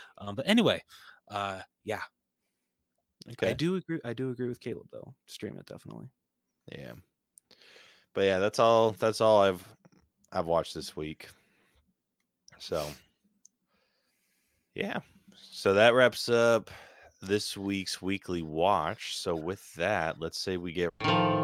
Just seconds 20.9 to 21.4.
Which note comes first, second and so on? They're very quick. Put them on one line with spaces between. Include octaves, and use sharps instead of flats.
A2 D#3 F3